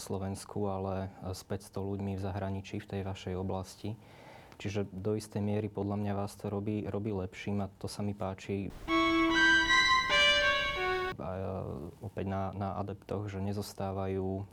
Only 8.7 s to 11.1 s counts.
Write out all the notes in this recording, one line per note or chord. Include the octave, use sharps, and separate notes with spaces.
E4 C#6
B5 G6
C6 B6
D5 G6
C#5
F#4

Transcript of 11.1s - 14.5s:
aj opäť na, na adeptoch, že nezostávajú